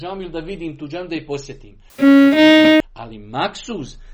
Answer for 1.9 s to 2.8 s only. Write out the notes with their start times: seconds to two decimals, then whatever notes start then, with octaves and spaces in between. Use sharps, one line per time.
2.01 C#4
2.36 D#4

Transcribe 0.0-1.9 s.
džamu ili da vidim tu džamu da i posjetim.